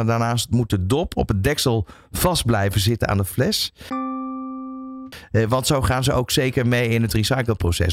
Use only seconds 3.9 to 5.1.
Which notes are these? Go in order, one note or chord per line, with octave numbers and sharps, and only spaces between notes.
C4 D6